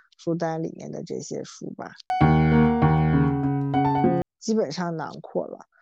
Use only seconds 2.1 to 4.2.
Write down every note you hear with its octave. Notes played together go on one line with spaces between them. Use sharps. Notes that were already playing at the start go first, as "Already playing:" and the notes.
Already playing: F#5
D#2
A#3
D#2
C#3
C#3
C#3 F#5
A5
F#5
F3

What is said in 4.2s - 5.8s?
基本上囊括了，